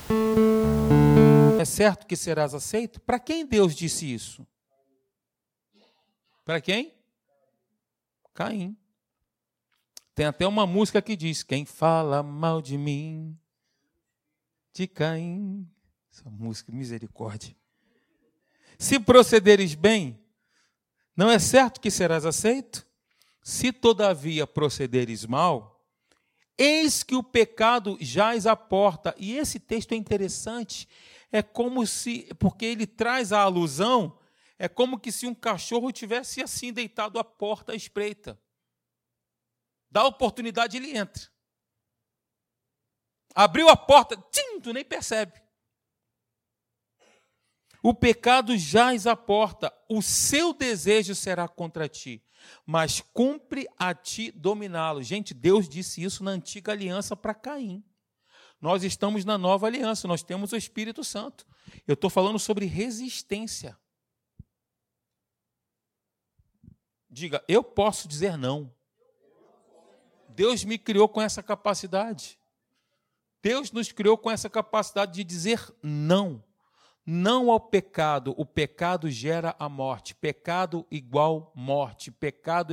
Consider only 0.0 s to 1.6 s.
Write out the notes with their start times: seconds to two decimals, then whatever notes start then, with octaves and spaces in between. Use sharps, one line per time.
0.10 A3
0.37 A3
0.64 D2
0.90 D3
1.17 A3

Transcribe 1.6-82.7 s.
é certo que serás aceito? Para quem Deus disse isso? Para quem? Caim. Tem até uma música que diz: Quem fala mal de mim, de Caim. Essa música, misericórdia. Se procederes bem, não é certo que serás aceito? Se todavia procederes mal, eis que o pecado jaz à porta. E esse texto é interessante é como se, porque ele traz a alusão, é como que se um cachorro tivesse assim deitado à porta à espreita. Dá oportunidade, ele entra. Abriu a porta, tchim, tu nem percebe. O pecado jaz à porta, o seu desejo será contra ti, mas cumpre a ti dominá-lo. Gente, Deus disse isso na antiga aliança para Caim. Nós estamos na nova aliança, nós temos o Espírito Santo. Eu estou falando sobre resistência. Diga, eu posso dizer não. Deus me criou com essa capacidade. Deus nos criou com essa capacidade de dizer não não ao pecado. O pecado gera a morte. Pecado igual morte. Pecado